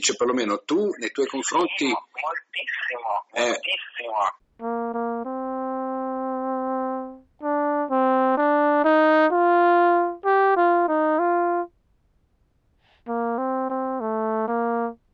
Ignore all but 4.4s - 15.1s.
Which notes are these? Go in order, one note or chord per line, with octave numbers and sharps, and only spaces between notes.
A#3
A#3
C4
D4
C4
D4
D#4
F4
G4
F4
D#4
F4
A#3
C4
C4
A3
A#3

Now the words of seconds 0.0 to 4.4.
Cioè, perlomeno tu nei tuoi confronti... Moltissimo, moltissimo.